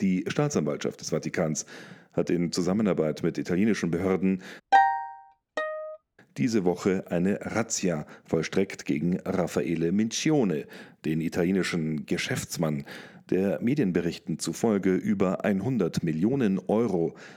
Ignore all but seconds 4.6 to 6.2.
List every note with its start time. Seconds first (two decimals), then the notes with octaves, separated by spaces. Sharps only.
4.72 G5 A#5
5.57 D#5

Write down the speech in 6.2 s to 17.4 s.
diese Woche eine Razzia vollstreckt gegen Raffaele Mincione, den italienischen Geschäftsmann, der Medienberichten zufolge über 100 Millionen Euro